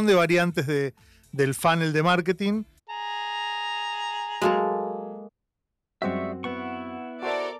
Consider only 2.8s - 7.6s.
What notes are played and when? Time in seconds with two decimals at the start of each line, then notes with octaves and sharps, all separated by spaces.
2.89 G#4 A#5
4.42 F#3 G#3 A#3 A4
6.02 F#2 G3 G#3 C4 F#4 D5 E5 C#6
6.44 B3 E4 F#5 C#6
7.23 F#4 A4 A#4 C5 D5 E5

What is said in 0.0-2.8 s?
de variantes de, del funnel de marketing,